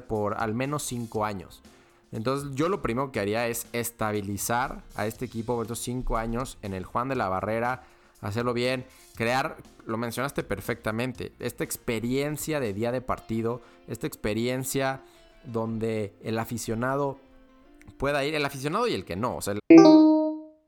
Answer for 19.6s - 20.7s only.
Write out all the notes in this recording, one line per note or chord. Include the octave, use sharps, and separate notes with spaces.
E3
G4
D#4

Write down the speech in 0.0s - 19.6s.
por al menos 5 años. Entonces yo lo primero que haría es estabilizar a este equipo por estos 5 años en el Juan de la Barrera, hacerlo bien, crear, lo mencionaste perfectamente, esta experiencia de día de partido, esta experiencia donde el aficionado pueda ir, el aficionado y el que no, o sea, el